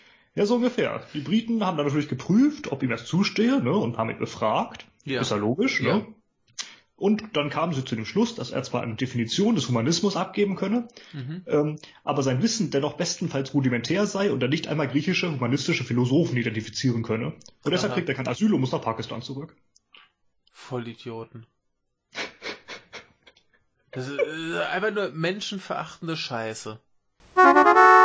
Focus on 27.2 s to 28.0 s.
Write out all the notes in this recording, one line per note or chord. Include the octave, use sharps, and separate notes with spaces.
F#4
C#4 F4
D4 F#4
F4 G#4
F#4 A4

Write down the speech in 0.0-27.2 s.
Ja, so ungefähr. Die Briten haben dann natürlich geprüft, ob ihm das zustehe, ne, und haben ihn befragt. Ja. Ist ja logisch, Ja. ne? Und dann kamen sie zu dem Schluss, dass er zwar eine Definition des Humanismus abgeben könne, Mhm. ähm, aber sein Wissen dennoch bestenfalls rudimentär sei und er nicht einmal griechische humanistische Philosophen identifizieren könne. Und deshalb Aha. kriegt er kein Asyl und muss nach Pakistan zurück. Vollidioten. Das ist äh, einfach nur menschenverachtende Scheiße.